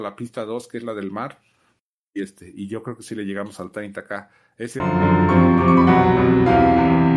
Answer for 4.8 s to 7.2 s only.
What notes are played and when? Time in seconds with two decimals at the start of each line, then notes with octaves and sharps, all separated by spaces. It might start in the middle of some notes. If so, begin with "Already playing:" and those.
Already playing: F#2 D3 F3 C6
4.99 F#2 D3 F3
5.28 F2 C3 F3 C#6
5.58 F2 C3 F3 D6
5.68 C#6
5.77 B5
5.87 C2 B2 F#3 F#5
6.17 C2 B2 F#3
6.46 E2 C3 E3 F5
6.75 E2 C3 E3